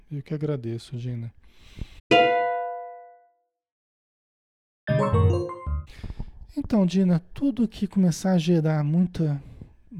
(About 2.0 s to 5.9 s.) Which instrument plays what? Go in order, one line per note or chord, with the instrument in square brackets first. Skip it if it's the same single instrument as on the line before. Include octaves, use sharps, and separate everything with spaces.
[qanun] B4 F5
[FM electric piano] B2 D3 G3 D#5 G6 A6
G#4 C#5 A#5 C6 C#6 E6
F#2 A2 D#3 A#4 C#6
F4 C5
C6
D2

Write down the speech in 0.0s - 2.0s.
Eu que agradeço, Dina.